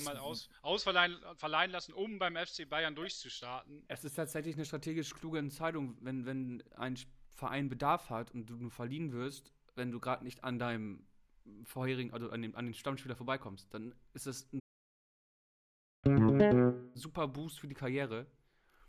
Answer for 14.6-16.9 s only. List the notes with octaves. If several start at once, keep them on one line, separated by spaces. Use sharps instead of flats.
C#3
A2
C#3
G#3
B2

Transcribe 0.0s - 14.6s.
mal aus, ausverleihen verleihen lassen, um beim FC Bayern durchzustarten. Es ist tatsächlich eine strategisch kluge Entscheidung, wenn, wenn ein Verein Bedarf hat und du nur verliehen wirst, wenn du gerade nicht an deinem vorherigen, also an, dem, an den Stammspieler vorbeikommst, dann ist das ein